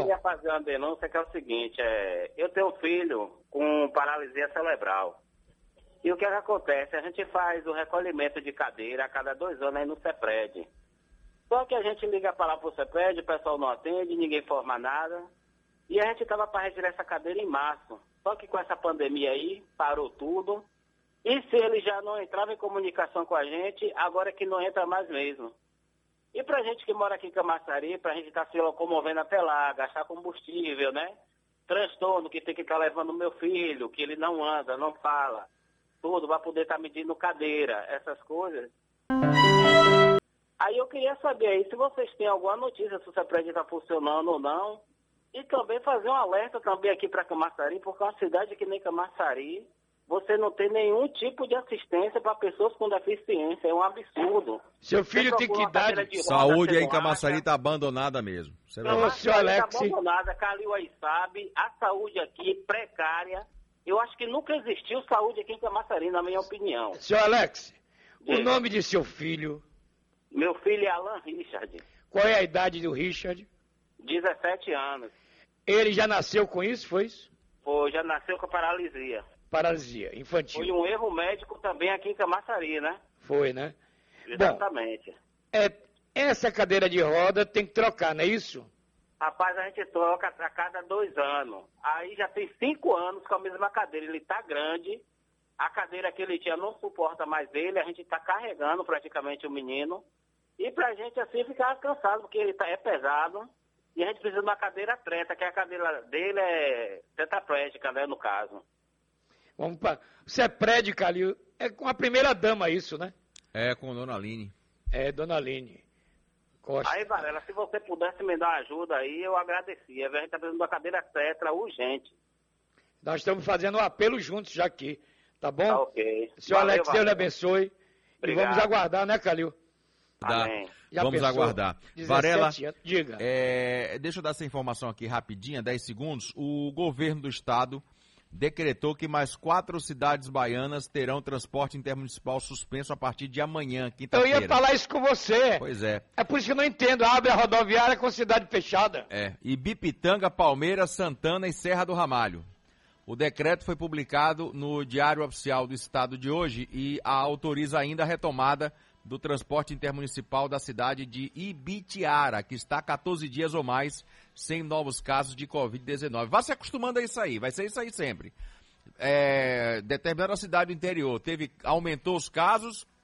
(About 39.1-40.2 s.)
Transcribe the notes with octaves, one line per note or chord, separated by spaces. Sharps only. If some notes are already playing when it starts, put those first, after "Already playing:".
Already playing: C4
D3
B5
G3
D3 E5
G3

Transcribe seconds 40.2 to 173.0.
Aí eu queria saber aí se vocês têm alguma notícia se o CEPRED está funcionando ou não. E também fazer um alerta também aqui para Camaçari, porque é uma cidade que nem Camaçari, você não tem nenhum tipo de assistência para pessoas com deficiência. É um absurdo. Seu filho Você tem que idade? Saúde aí em não Camaçari acha. tá abandonada mesmo. Você vê. Ô, seu Alex. Tá abandonada, Calil aí sabe, a saúde aqui precária. Eu acho que nunca existiu saúde aqui em Camaçari, na minha opinião. Seu Alex, o nome de seu filho, Meu filho é Alan Richard, qual é a idade do Richard? 17 anos. Ele já nasceu com isso, foi isso? Pô, já nasceu com paralisia. Paralisia infantil. Foi um erro médico também aqui em Camaçari, né? Foi, né? Exatamente. É, essa cadeira de roda tem que trocar, não é isso? Rapaz, a gente troca a cada dois anos. Aí já tem cinco anos com a mesma cadeira. Ele tá grande, a cadeira que ele tinha não suporta mais ele, a gente tá carregando praticamente o menino. E pra gente assim ficar cansado, porque ele tá, é pesado. E a gente precisa de uma cadeira treta, que a cadeira dele é tetraplégica, né, no caso. Vamos para. Você é prédio, Calil. É com a primeira dama isso, né? É com Dona Aline. É, Dona Aline. Costa. Aí, Varela, se você pudesse me dar ajuda aí, eu agradecia. A gente tá precisando uma cadeira tetra urgente. Nós estamos fazendo um apelo juntos já aqui, tá bom? Tá ok. Senhor Valeu, Alex, Deus lhe abençoe. Obrigado. E vamos aguardar, né, Calil? Já Vamos pensou? aguardar. 17 Varela. Diga. é, deixa eu dar essa informação aqui rapidinha, 10 segundos. O governo do estado decretou que mais quatro cidades baianas terão transporte intermunicipal suspenso a partir de amanhã, Eu quinta-feira. ia falar isso com você. Pois é. É por isso que eu não entendo. Abre a rodoviária com cidade fechada. É, Ibipitanga, Palmeiras, Santana e Serra do Ramalho. O decreto foi publicado no Diário Oficial do Estado de hoje e a autoriza ainda a retomada do transporte intermunicipal da cidade de Ibitiara, que está há 14 dias ou mais sem novos casos de Covid-19. Vá se acostumando a isso aí, vai ser isso aí sempre. É, determinada cidade do interior teve, aumentou os casos,